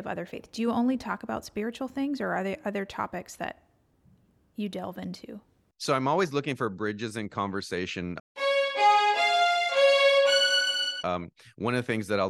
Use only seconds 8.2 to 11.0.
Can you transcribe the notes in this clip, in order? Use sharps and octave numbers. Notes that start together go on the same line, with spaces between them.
C#5
G#4
F5
C#5
F#6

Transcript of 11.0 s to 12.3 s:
Um, one of the things that I'll